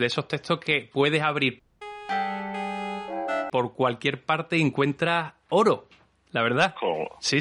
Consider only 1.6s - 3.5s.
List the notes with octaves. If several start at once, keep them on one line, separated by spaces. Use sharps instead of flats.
G#4
G3 G4 A4 F#5 G5 B6
G#4 G5
E4 C#5 F5 G5
D4 E5 E6